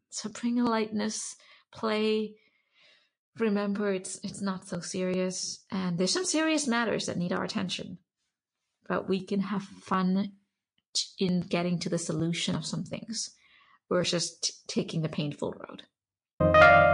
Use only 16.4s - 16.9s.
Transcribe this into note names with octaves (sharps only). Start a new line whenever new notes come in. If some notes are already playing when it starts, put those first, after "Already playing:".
Already playing: F2 D#3 C5 D#5
D#5
D5 F5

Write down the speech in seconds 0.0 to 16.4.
So bring a lightness, play, remember it's it's not so serious and there's some serious matters that need our attention. But we can have fun in getting to the solution of some things versus t- taking the painful road.